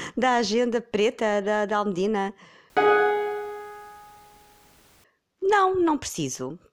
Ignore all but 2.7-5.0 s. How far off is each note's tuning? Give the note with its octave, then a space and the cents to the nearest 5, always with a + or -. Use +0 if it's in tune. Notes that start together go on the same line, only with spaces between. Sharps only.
G#4 +0 F#5 +0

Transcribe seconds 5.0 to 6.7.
Não, não preciso.